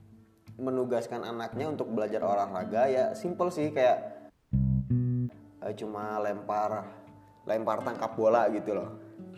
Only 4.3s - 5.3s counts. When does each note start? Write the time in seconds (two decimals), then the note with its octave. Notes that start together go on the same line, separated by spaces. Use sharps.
4.53 C2
4.90 B2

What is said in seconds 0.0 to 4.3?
menugaskan anaknya untuk belajar olahraga. Ya simple sih kayak